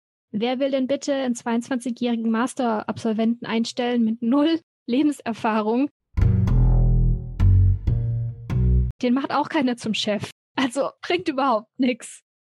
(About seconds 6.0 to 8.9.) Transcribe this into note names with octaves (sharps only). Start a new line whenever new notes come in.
F#2 A#2
E1
F#1
A#2
B1